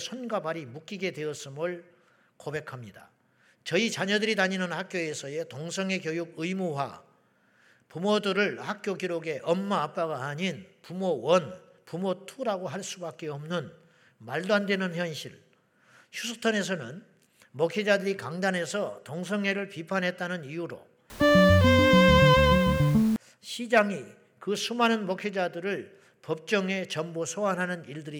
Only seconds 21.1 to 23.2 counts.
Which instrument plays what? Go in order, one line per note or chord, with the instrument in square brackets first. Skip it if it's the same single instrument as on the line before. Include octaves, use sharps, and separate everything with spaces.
[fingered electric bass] D4 [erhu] D5
[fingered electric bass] F#3
F#2
[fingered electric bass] B3 [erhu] C5
[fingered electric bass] D4
F#3
D2
D3
D2
F#3
D2
D3
A3